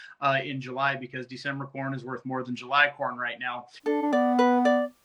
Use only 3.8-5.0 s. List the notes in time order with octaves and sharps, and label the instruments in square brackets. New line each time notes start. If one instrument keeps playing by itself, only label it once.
[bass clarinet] D4 [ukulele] A4
[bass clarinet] D4
[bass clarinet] B3 [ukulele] D5
[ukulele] B4
D5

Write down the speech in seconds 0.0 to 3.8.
uh, in July because December corn is worth more than July corn right now.